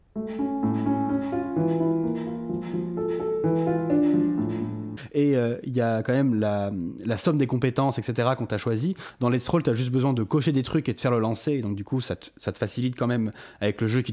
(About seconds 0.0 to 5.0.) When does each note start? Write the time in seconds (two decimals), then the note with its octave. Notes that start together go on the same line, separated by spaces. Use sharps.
0.16 A3
0.39 C#4
0.63 A2
0.86 C#4
1.09 C#4
1.32 F4
1.56 E3
1.80 E4
2.04 A#3
2.26 F4
2.49 F3
2.73 F3
2.97 A4
3.20 A4
3.44 E3
3.67 F4
3.90 D4
4.13 F3
4.38 A2
4.61 A2